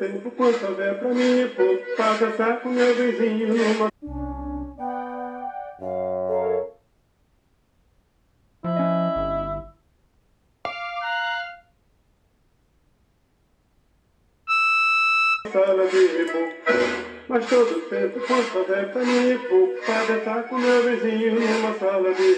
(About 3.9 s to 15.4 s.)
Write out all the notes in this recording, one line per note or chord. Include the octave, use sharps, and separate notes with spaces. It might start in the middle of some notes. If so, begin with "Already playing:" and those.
C2 C#4 D4
B3 D5 F#5 G5
F#2 F5
A4 A#4 C#5 F5
F3 E4
C#4 D#5
G1
F5 D6
A#5 F#6
E6